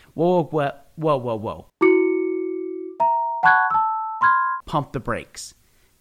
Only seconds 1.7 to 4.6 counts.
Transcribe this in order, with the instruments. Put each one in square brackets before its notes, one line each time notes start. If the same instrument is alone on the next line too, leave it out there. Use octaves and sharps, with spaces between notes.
[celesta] E4 F#4 D6 C#7
E5 A#5
F#5 A5 B5 C#6 F#6 G#6
A5 E6
B5 C6 F6 G#6